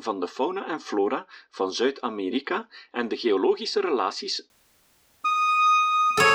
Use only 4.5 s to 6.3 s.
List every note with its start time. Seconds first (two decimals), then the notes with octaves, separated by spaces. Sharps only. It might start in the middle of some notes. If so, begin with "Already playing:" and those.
5.25 D#6
6.17 A4 C#5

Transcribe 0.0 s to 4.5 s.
van de fauna en flora van Zuid-Amerika en de geologische relaties